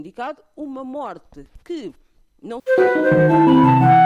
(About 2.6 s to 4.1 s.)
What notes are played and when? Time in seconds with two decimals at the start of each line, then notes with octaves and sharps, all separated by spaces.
2.67 C5
2.77 F#4 B4
2.95 D#4
3.03 C5
3.11 D#3
3.29 E4 A5
3.46 C4 B5
3.63 C3 A5
3.80 E3 F#5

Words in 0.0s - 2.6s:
indicado, uma morte que não